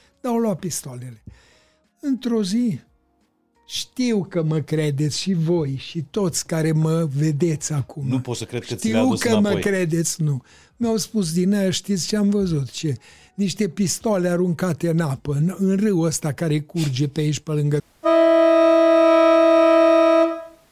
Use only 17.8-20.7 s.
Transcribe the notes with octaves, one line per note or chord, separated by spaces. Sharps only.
E4 D#5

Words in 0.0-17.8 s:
Dar au luat pistoalele. Într-o zi, știu că mă credeți și voi și toți care mă vedeți acum. Nu pot să cred că ți le-a Știu adus că mă înapoi. credeți, nu. Mi-au spus din aia, știți ce am văzut? Ce? Niște pistole aruncate în apă, în, în râul ăsta care curge pe aici, pe lângă